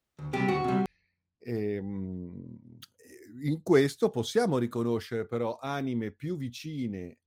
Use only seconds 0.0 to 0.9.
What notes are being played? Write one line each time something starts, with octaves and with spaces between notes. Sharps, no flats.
D2
C3 G3 G4
D2 F#4
C3 G3